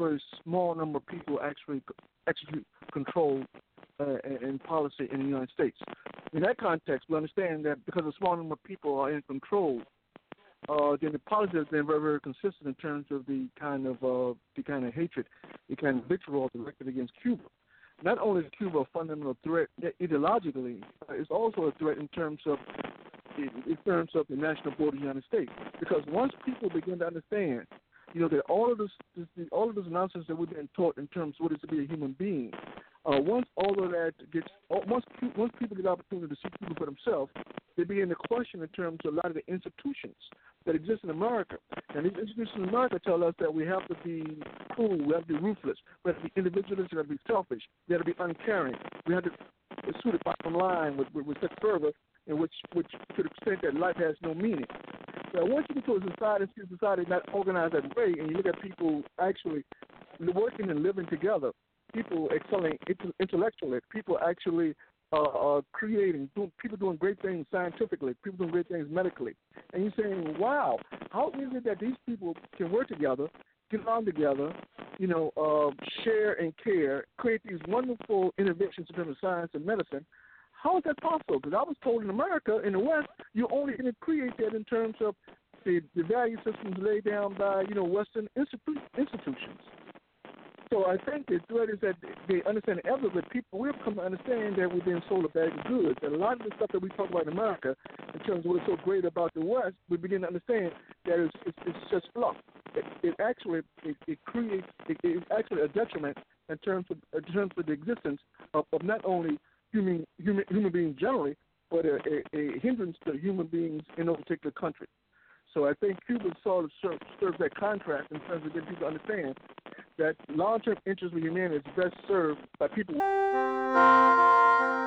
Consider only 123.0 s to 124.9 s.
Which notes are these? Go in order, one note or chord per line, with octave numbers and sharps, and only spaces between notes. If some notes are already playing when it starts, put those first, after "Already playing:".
Already playing: G4
C4
F4 A#4
F4
C4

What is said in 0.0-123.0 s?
a very small number of people actually execute control uh, policy in the United States. In that context, we understand that because a small number of people are in control, uh, then the policy has been very, very consistent in terms of the kind of uh, the kind of hatred, the kind of vitriol directed against Cuba. Not only is Cuba a fundamental threat ideologically, it's also a threat in terms of in terms of the national border of the United States. Because once people begin to understand, you know, that all of this, this all of this nonsense that we've been taught in terms of what it is to be a human being, uh, once all of that gets, once once people get the opportunity to see people for themselves, they begin to question in terms of a lot of the institutions that exist in America. And these institutions in America tell us that we have to be cruel, we have to be ruthless, we have to be individualistic, we have to be selfish, we have to be uncaring, we have to pursue the bottom line with, with, with such fervor, and which which to the extent that life has no meaning. So once you get to a society, see society not organized that way, and you look at people actually working and living together, people excelling intellectually, people actually uh, uh, creating, doing, people doing great things scientifically, people doing great things medically, and you're saying, wow, how is it that these people can work together, get along together, you know, uh, share and care, create these wonderful innovations in terms of science and medicine? How is that possible? Because I was told in America, in the West, you're only going to create that in terms of the, the value systems laid down by, you know, Western institu- institutions. So I think the threat is that they understand ever, but people will come to understand that we've been sold a bag of goods. And a lot of the stuff that we talk about in America, in terms of what's so great about the West, we begin to understand that it's, it's, it's just fluff. It, it actually it, it creates it, it's actually a detriment in terms of in terms of the existence of, of not only human human human beings generally, but a, a, a hindrance to human beings in a particular country. So I think Cuba sort of serves, serves that contrast in terms of getting people to understand that long-term interest of humanity is best served by people